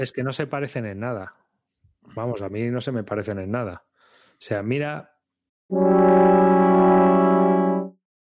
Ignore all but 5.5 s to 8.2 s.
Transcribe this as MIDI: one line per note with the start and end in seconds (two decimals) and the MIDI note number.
5.73 7.81 54
5.73 7.81 55
5.73 7.81 61
5.73 7.81 64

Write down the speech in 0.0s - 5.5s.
es que no se parecen en nada. Vamos, a mí no se me parecen en nada. O sea, mira.